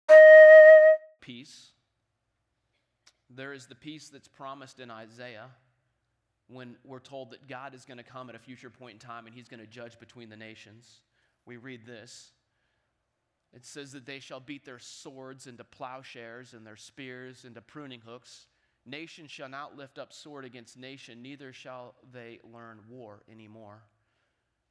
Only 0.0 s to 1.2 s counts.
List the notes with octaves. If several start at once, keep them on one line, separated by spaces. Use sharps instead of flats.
D#5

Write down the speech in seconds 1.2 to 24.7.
peace. There is the peace that's promised in Isaiah when we're told that God is going to come at a future point in time and he's going to judge between the nations. We read this it says that they shall beat their swords into plowshares and their spears into pruning hooks. Nation shall not lift up sword against nation, neither shall they learn war anymore.